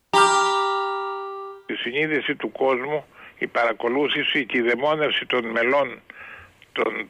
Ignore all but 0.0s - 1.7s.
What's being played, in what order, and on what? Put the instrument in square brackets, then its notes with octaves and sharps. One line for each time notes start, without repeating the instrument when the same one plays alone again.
[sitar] G4 [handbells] A#5 B5 F6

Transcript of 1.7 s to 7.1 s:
συνείδηση του κόσμου η παρακολούθηση και η δαιμόνευση των μελών των,